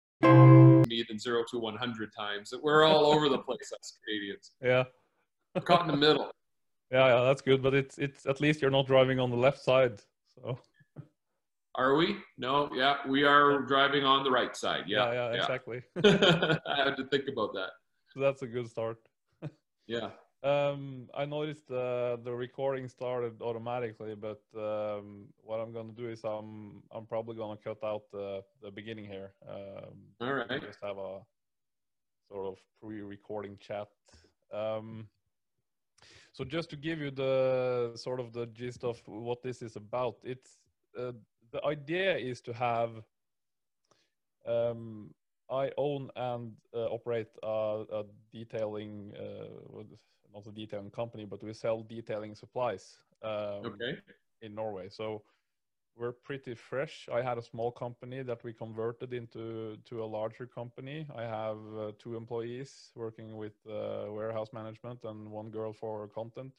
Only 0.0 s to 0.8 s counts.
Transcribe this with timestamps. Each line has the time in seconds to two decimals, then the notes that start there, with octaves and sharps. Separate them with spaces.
0.23 C3 E4 C5